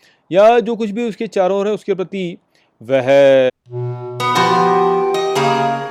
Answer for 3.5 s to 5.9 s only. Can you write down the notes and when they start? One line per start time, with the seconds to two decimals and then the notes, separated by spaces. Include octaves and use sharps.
3.68 B2
4.20 B3
4.35 F3 B3 F#4 G4
5.14 D#5
5.35 C#3 A#3 G#4